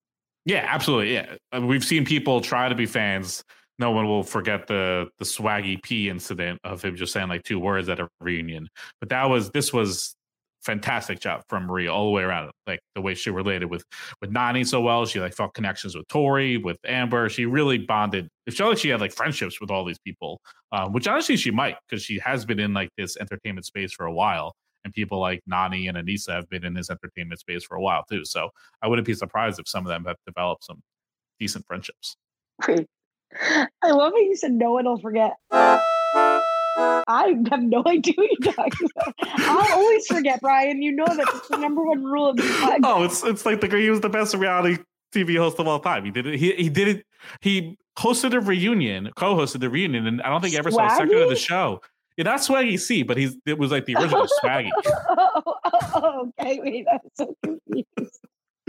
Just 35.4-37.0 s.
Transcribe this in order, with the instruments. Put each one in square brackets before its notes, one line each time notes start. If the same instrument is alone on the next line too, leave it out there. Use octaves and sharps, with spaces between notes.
[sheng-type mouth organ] A3 C4 F4 G#4 E5
D5
E5
D4 F4 A4
B3 E4 G#4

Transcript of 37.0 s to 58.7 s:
I have no idea what you're talking about. I'll always forget, Brian. You know that's the number one rule of this podcast. Oh, it's it's like the he was the best reality TV host of all time. He did it. He he did it. He hosted a reunion, co-hosted the reunion, and I don't think he ever saw a second of the show. Yeah, not Swaggy C, but he's it was like the original Swaggy. oh, oh, oh, okay, wait, I'm so confused.